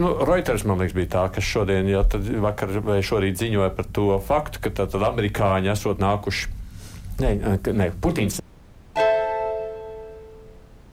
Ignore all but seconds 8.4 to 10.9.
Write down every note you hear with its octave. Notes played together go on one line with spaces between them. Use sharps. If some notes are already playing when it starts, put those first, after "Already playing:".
A4 C5 E5 A5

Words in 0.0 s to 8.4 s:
nu, Reuters man liekas, bija tā, kas šodien, ja vakar vai šorīt ziņoja par to faktu, ka tad amerikāņi esot nākuši Ne, ne, Putins